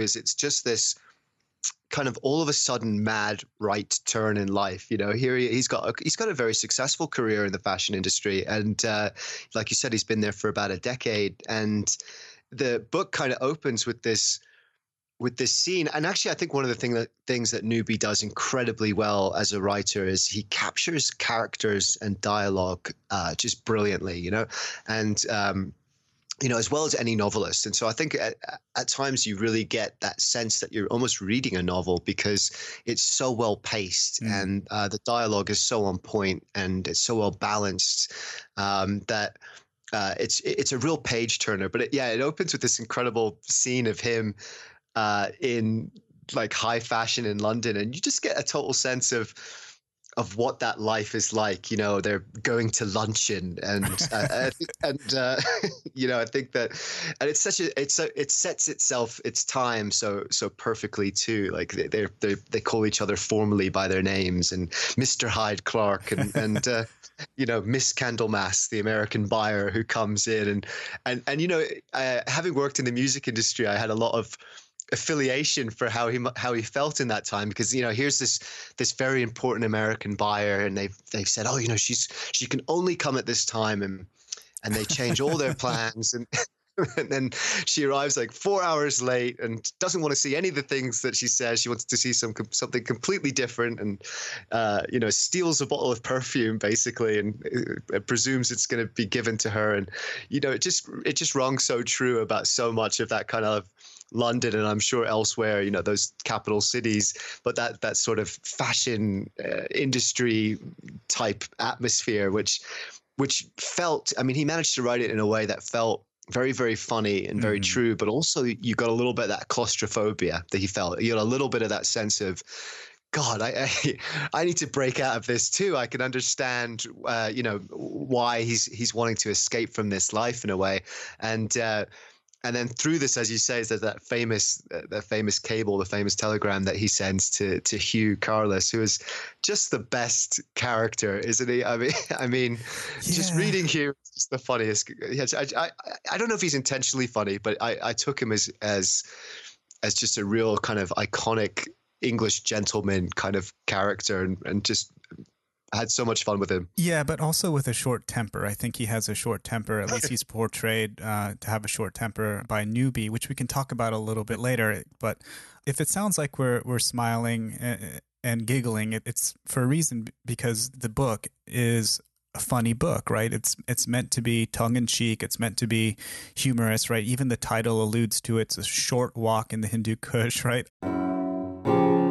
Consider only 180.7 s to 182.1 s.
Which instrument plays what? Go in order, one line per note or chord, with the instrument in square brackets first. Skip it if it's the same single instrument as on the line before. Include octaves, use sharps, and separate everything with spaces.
[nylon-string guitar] F#2 E4
C#3 F3 G4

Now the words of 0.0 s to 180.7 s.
Is it's just this kind of all of a sudden mad right turn in life. You know, here he, has got a, he's got a very successful career in the fashion industry, and uh, like you said, he's been there for about a decade, and the book kind of opens with this with this scene. And actually i think one of the thing that, things that newby does incredibly well as a writer is he captures characters and dialogue uh, just brilliantly you know? And um, you know as well as any novelist. And so i think at, at, times you really get that sense that you're almost reading a novel because it's so well paced mm. and uh, the dialogue is so on point and it's so well balanced um, that uh, it's it's a real page turner. But it, yeah, it opens with this incredible scene of him uh, in like high fashion in London, and you just get a total sense of of what that life is like. You know, they're going to luncheon, and uh, and uh, you know, I think that, and it's such a it's a, it sets itself its time so so perfectly too. Like they they they call each other formally by their names, and Mister Hyde Clark, and and. Uh, you know Miss Candlemas, the American buyer who comes in and and and you know, uh, having worked in the music industry, I had a lot of affiliation for how he how he felt in that time because you know here's this this very important American buyer and they've they've said oh you know she's she can only come at this time and and they change all their plans and and then she arrives like four hours late and doesn't want to see any of the things that she says. She wants to see some something completely different, and uh, you know, steals a bottle of perfume basically, and uh, presumes it's going to be given to her. And you know, it just it just rung so true about so much of that kind of London and I'm sure elsewhere, you know, those capital cities, but that that sort of fashion uh, industry type atmosphere, which which felt, I mean, he managed to write it in a way that felt very very funny and very mm. true but also you got a little bit of that claustrophobia that he felt you got a little bit of that sense of God, I, I, I need to break out of this too. I can understand, uh, you know, why he's he's wanting to escape from this life in a way, and uh, and then through this, as you say, there's that famous uh, that famous cable, the famous telegram that he sends to to Hugh Carless, who is just the best character, isn't he? I mean, I mean, yeah. just reading Hugh is the funniest. I, I, I don't know if he's intentionally funny, but I, I took him as as as just a real kind of iconic English gentleman kind of character, and, and just I had so much fun with him. Yeah, but also with a short temper. I think he has a short temper. At least he's portrayed uh, to have a short temper by Newby, which we can talk about a little bit later. But if it sounds like we're we're smiling and, and giggling, it's for a reason because the book is a funny book, right? It's it's meant to be tongue in cheek. It's meant to be humorous, right? Even the title alludes to it. it's a short walk in the Hindu Kush, right?